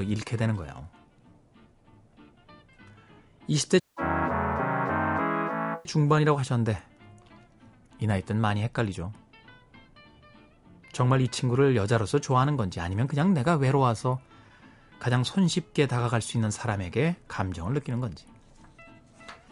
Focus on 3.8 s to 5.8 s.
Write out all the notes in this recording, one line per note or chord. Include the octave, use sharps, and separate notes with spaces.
E2 D#3 F#3 C#4 E4
E2 C#3 F#3 A3
C3 D#3 F#3 C#4
F#2 D#3 A3 C4 D#4
E3 G#3 C#4 E4 G#4
E3 A3 C#4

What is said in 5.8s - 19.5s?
중반이라고 하셨는데 이 나이 땐 많이 헷갈리죠. 정말 이 친구를 여자로서 좋아하는 건지 아니면 그냥 내가 외로워서 가장 손쉽게 다가갈 수 있는 사람에게 감정을 느끼는 건지.